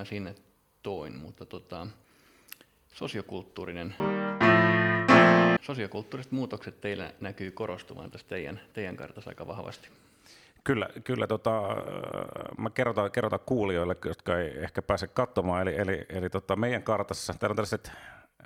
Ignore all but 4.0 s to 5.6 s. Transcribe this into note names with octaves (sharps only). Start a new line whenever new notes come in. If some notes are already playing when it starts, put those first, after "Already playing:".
Already playing: D#3 G3 A#3
A2 F3 A3
A#2 F3 A3 C4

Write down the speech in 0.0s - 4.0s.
sinne toin, mutta tota, sosiokulttuurinen,